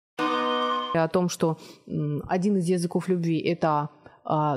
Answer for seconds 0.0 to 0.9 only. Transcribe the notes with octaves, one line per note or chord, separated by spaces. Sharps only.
B3 D#4 C6 D6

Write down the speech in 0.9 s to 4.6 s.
о том, что один из языков любви это а,